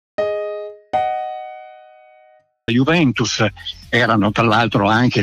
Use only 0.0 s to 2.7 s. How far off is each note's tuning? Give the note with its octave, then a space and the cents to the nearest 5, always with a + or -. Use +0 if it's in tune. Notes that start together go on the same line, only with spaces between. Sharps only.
G#4 +0 D#5 +0
D#5 -5 F#5 +10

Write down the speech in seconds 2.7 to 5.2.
Juventus, erano tra l'altro anche